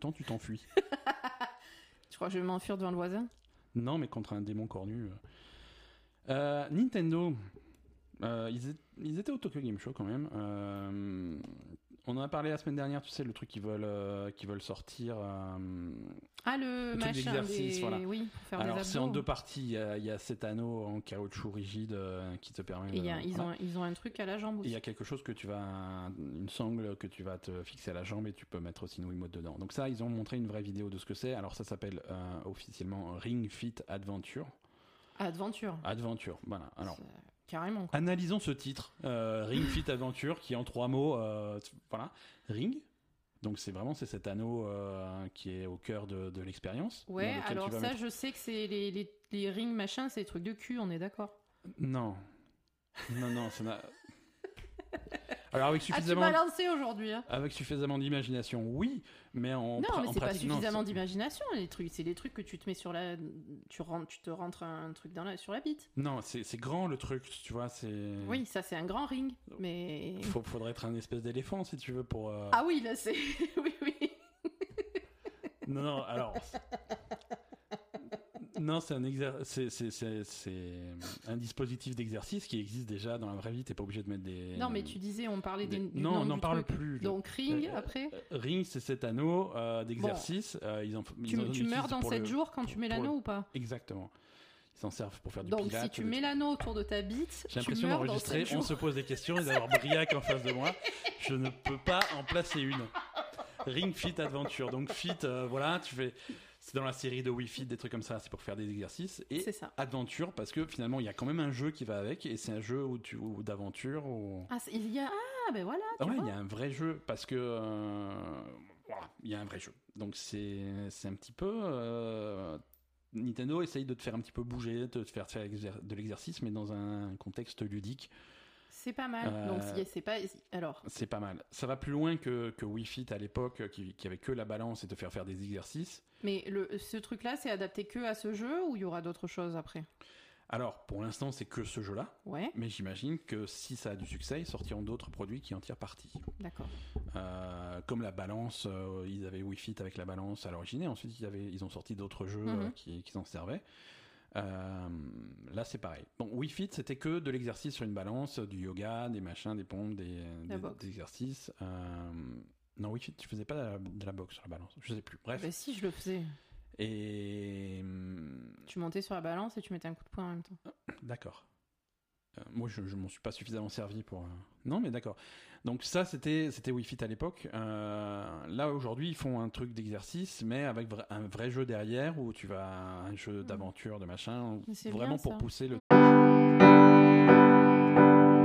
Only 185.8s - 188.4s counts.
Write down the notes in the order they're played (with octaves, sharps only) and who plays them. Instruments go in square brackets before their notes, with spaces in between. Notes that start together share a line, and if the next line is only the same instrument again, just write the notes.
[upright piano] D3 G3 B3
D3 G3 B3
D3 G3 B3
D3 G3 B3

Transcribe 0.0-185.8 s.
temps, tu t'enfuis. Tu crois que je vais m'enfuir devant le voisin? Non, mais contre un démon cornu. euh. Euh, Nintendo, euh, ils, étaient, ils étaient au Tokyo Game Show quand même. Euh, on en a parlé la semaine dernière, tu sais, le truc qu'ils veulent, euh, veulent sortir. euh, Ah, le, Le machin des... voilà. Oui, pour faire Alors, c'est en deux parties. Il y, a, il y a cet anneau en caoutchouc rigide qui te permet. Et il y a- de- ils, voilà. ont, ils ont un truc à la jambe aussi. il y a quelque chose que tu vas, une sangle que tu vas te fixer à la jambe et tu peux mettre aussi une Wiimote dedans. Donc ça, ils ont montré une vraie vidéo de ce que c'est. Alors ça s'appelle officiellement Ring Fit Adventure. Adventure. Adventure, voilà. Alors, Carrément. quoi. analysons ce titre, euh, Ring Fit Adventure, qui en trois mots, euh, voilà, Ring, Donc c'est vraiment c'est cet anneau euh, qui est au cœur de, de l'expérience. Ouais, alors ça, mettre- je sais que c'est les, les, les rings machin, c'est des trucs de cul, on est d'accord. Non. Non, non, ça n'a... Alors avec Ah, tu suffisamment, m'as lancé aujourd'hui. hein. avec suffisamment d'imagination, oui, mais en, Non, pra- mais en c'est pas pratique, non, suffisamment c'est- d'imagination, les trucs. C'est des trucs que tu te mets sur la. Tu, rentres, tu te rentres un truc dans la... sur la bite. Non, c'est c'est grand le truc, tu vois, c'est... Oui, ça, c'est un grand ring. Mais. Faut, faudrait être un espèce d'éléphant si tu veux pour... euh, Ah oui, là, c'est. oui, oui. Non, non, alors... Non, c'est un, exer- c'est- c'est- c'est- c'est un dispositif d'exercice qui existe déjà dans la vraie vie, t'es pas obligé de mettre des... Non, mais tu disais, on parlait des. des- du Non, on n'en parle truc. plus. Donc, ring, Euh, après. Euh, Ring, c'est cet anneau euh, d'exercice. euh, ils en, ils Tu, en tu meurs dans pour 7 le- jours quand tu mets l'anneau le- ou pas? Exactement. Ils s'en servent pour faire du Donc, pilates. si tu mets l'anneau autour de ta bite, J'ai tu l'impression d'enregistrer, 7 on se pose des questions et d'avoir Briac en face de moi. Je ne peux pas en placer une. Ring Fit Adventure. Donc Fit, euh, voilà, tu fais. C'est dans la série de Wii Fit, des trucs comme ça, c'est pour faire des exercices. Et C'est ça. Adventure, parce que finalement, il y a quand même un jeu qui va avec, et c'est un jeu où tu, où d'aventure. Où... Ah, il y a... ah ben voilà. Ah ouais, il y a un vrai jeu parce que euh, voilà, il y a un vrai jeu. Donc c'est c'est un petit peu euh, Nintendo essaye de te faire un petit peu bouger, de te faire faire de l'exercice, mais dans un contexte ludique. C'est pas mal. Euh, Donc, si- c'est pas. Alors, C'est pas mal. Ça va plus loin que, que Wii Fit à l'époque, qui, qui avait que la balance et te faire faire des exercices. mais le, ce truc-là, c'est adapté que à ce jeu ou il y aura d'autres choses après? Alors pour l'instant, c'est que ce jeu-là, Ouais, mais j'imagine que si ça a du succès, ils sortiront d'autres produits qui en tirent parti. d'accord. Euh, comme la balance, euh, ils avaient Wii Fit avec la balance à l'origine, et ensuite ils, avaient, ils ont sorti d'autres jeux Mhm. euh, qui, qui s'en servaient. Euh, là, c'est pareil. Bon, Wii Fit, c'était que de l'exercice sur une balance, du yoga, des machins, des pompes, des, exercices. Euh, non, Wii Fit, tu faisais pas de la, de la boxe sur la balance, je sais plus. Bref. Bah si, je le faisais. Et hum, Tu montais sur la balance et tu mettais un coup de poing en même temps. D'accord. Euh, moi, je, je m'en suis pas suffisamment servi pour. euh, Non, mais d'accord. Donc ça, c'était c'était Wii Fit à l'époque. Euh, là aujourd'hui, ils font un truc d'exercice, mais avec vra- un vrai jeu derrière où tu vas un jeu d'aventure, de machin, vraiment bien, pour pousser le Ouais.